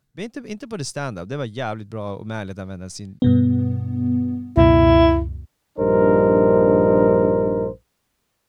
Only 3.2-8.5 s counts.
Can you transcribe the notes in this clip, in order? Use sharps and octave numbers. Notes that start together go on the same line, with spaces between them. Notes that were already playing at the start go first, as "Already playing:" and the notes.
G2 B2 B3
C#2 F#2 B2 E4
A#1 G2 D#4 A#4 C5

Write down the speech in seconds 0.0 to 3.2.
Men inte, inte på det stand-up, det var jävligt bra och Mally att använda sin